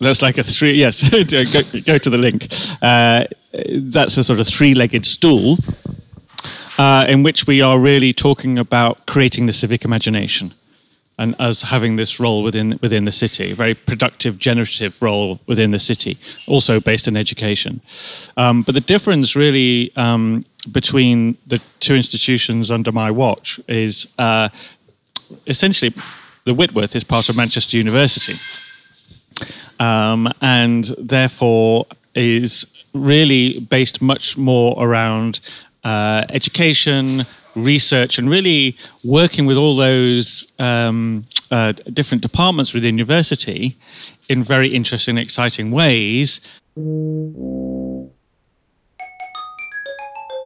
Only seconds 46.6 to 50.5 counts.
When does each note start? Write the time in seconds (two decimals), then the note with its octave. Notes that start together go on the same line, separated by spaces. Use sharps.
46.77 D#3
47.35 C2
49.00 F#5
49.20 F#5
49.35 D#6
49.59 D7
49.72 G#6
49.86 C#5
49.99 G#5
50.15 A5
50.30 C5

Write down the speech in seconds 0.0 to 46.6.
That's like a three. Yes, go, go, to the link. Uh, that's a sort of three-legged stool uh, in which we are really talking about creating the civic imagination and us having this role within within the city, a very productive, generative role within the city, also based in education. Um, but the difference really um, between the two institutions under my watch is uh, essentially the Whitworth is part of Manchester University, um, and therefore is really based much more around uh, education, research, and really working with all those um, uh, different departments within university in very interesting, exciting ways